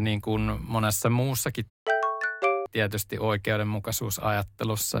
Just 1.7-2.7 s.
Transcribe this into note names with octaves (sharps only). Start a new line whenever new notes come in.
A4 E5 G5 G6
C#6
F#6 A6
G4 C#5 F5 D6 D7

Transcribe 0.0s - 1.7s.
niin kuin monessa muussakin